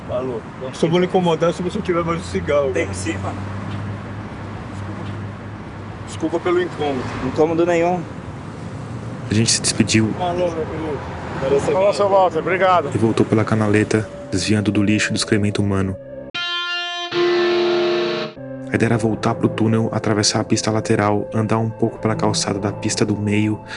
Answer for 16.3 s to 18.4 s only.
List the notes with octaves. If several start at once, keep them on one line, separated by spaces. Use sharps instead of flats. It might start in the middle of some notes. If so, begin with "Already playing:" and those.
F4
D#3 A3 F4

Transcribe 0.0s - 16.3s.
Falou. Só vou lhe incomodar se você tiver mais um cigarro. Tem sim, mano. Desculpa pelo incômodo. Incômodo nenhum. A gente se despediu Falou, meu querido. Falou, seu Walter. Obrigado. e voltou pela canaleta, desviando do lixo e do excremento humano.